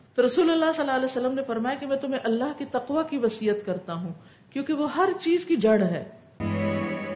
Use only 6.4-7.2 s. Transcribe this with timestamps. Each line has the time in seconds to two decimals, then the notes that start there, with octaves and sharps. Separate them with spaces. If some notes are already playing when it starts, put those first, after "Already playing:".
Already playing: G2 E3 G#3 B3
6.50 C#5